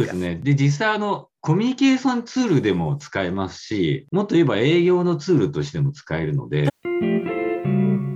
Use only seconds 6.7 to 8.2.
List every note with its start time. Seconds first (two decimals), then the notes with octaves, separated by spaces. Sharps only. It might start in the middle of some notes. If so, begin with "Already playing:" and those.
6.85 F4
7.01 F3 A3 G4 D5
7.26 E4 F4 A4 C5
7.64 C#3 G3 A3 F#4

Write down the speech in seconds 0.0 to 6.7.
そうですね。で、実際あの、コミュニケーションツールでも使えますし、もっと言えば営業のツールとしても使えるので。